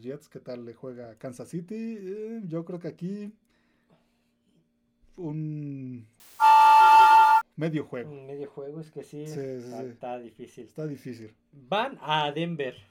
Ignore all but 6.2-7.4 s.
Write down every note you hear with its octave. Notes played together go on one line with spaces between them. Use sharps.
A5 A#5 D6 F6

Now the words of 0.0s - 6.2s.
Jets, qué tal le juega Kansas City. Eh, yo creo que aquí un